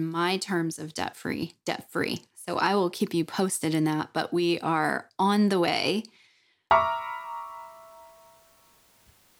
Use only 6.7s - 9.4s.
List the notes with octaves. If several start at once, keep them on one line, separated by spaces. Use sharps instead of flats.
E5 A#5 B5 C#6 D6 F6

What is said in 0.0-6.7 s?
my terms of debt free, debt free. So I will keep you posted in that, but we are on the way.